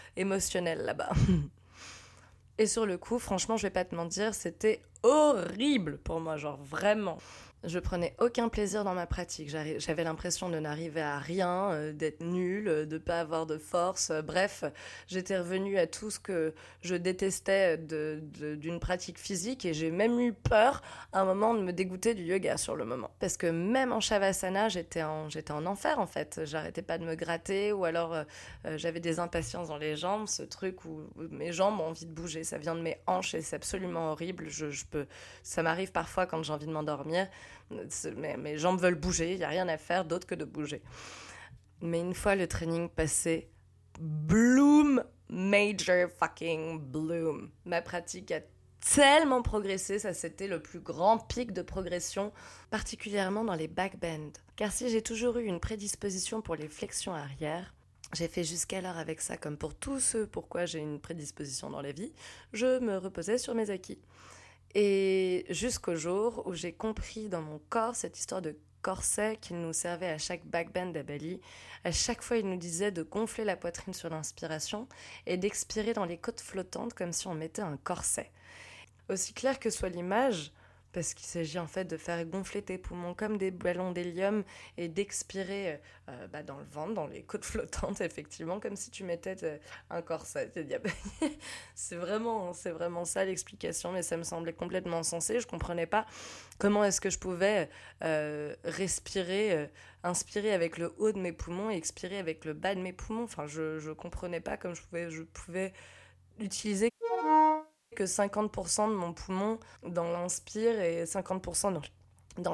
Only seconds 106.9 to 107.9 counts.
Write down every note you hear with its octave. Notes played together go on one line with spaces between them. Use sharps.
A#4
F#4
A#4
D#4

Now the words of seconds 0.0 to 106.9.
émotionnel là-bas. Et sur le coup, franchement, je vais pas te mentir, c'était horrible pour moi, genre vraiment. Je prenais aucun plaisir dans ma pratique. J'avais l'impression de n'arriver à rien, euh, d'être nulle, euh, de pas avoir de force. Euh, bref, j'étais revenue à tout ce que je détestais d'une pratique physique et j'ai même eu peur à un moment de me dégoûter du yoga sur le moment. Parce que même en Shavasana, j'étais en, en enfer en fait. J'arrêtais pas de me gratter ou alors j'avais des impatiences dans les jambes, ce truc où, mes jambes ont envie de bouger. Ça vient de mes hanches et c'est absolument horrible. Je, je peux, ça m'arrive parfois quand j'ai envie de m'endormir mes, jambes veulent bouger, il n'y a rien à faire d'autre que de bouger. Mais une fois le training passé, bloom, major fucking bloom. Ma pratique a tellement progressé, ça c'était le plus grand pic de progression, particulièrement dans les backbends. Car si j'ai toujours eu une prédisposition pour les flexions arrière, j'ai fait jusqu'alors avec ça comme pour tous ceux pourquoi j'ai une prédisposition dans la vie, je me reposais sur mes acquis. Et jusqu'au jour où j'ai compris dans mon corps cette histoire de corset qu'il nous servait à chaque backbend à. À chaque fois, il nous disait de gonfler la poitrine sur l'inspiration et d'expirer dans les côtes flottantes comme si on mettait un corset. Aussi clair que soit l'image, parce qu'il s'agit en fait de faire gonfler tes poumons comme des ballons d'hélium et d'expirer euh, bah, dans le ventre, dans les côtes flottantes, effectivement, comme si tu mettais euh, un corset. c'est vraiment, c'est vraiment ça l'explication, mais ça me semblait complètement sensé. Je comprenais pas comment est-ce que je pouvais euh, respirer, inspirer avec le haut de mes poumons et expirer avec le bas de mes poumons. Enfin, je, je comprenais pas comme je pouvais utiliser